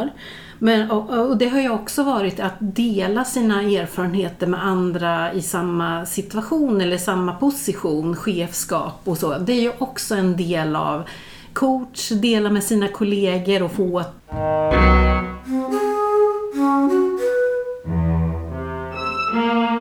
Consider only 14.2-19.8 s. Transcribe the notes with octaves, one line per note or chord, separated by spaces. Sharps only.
G#2 D#3 B3
C2 F#3 B3
C4
G#4
C#4
F#4
B4
E2
C3
E6
A#3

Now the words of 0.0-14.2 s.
Mm. Men, och, och, det har ju också varit att dela sina erfarenheter med andra i samma situation eller samma position, chefskap och så. Det är ju också en del av coach, dela med sina kollegor och få